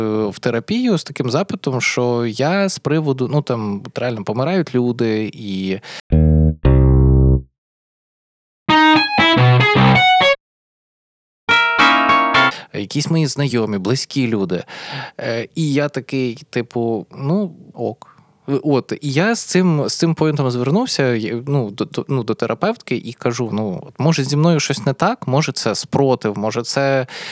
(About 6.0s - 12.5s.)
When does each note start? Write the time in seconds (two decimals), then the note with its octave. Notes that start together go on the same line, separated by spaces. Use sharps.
6.12 D#2
6.65 C2
8.69 D#4
8.96 G#5
9.19 E4
9.37 B2
9.60 G#4
9.76 C2
9.95 F#5
10.21 C#5
11.49 A#4 E5
11.79 A#3 C#4 D#4 E4 E5
12.09 C#5
12.34 C3 E4 A4 C#5 F5